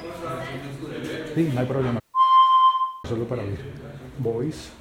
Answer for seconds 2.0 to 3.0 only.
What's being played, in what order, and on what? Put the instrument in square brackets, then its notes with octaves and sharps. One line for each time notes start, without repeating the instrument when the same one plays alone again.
[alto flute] C6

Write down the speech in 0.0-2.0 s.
Sí, no hay problema,